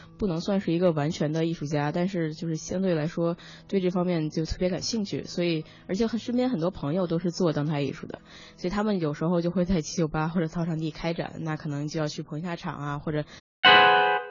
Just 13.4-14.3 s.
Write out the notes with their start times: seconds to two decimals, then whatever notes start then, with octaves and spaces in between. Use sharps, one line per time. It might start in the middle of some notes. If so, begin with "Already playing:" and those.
13.65 G#4 B4 C5 F#5